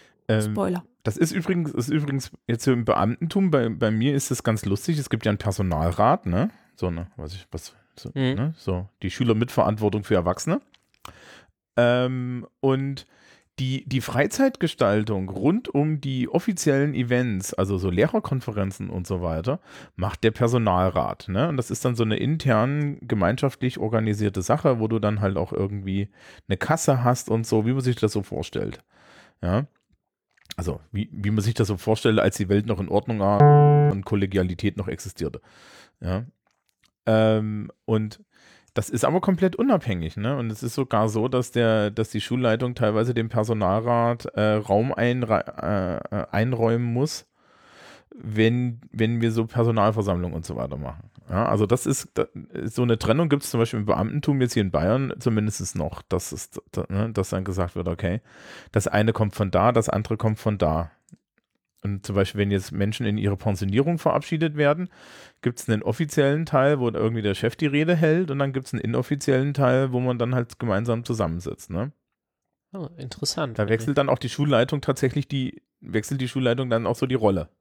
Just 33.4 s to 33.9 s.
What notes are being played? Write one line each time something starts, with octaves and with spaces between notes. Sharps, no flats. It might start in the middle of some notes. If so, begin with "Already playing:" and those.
Already playing: D3